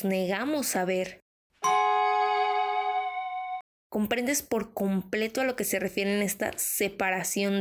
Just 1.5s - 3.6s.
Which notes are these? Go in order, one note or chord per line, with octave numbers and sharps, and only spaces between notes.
G#4 F#5 C6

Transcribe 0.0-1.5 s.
negamos a ver.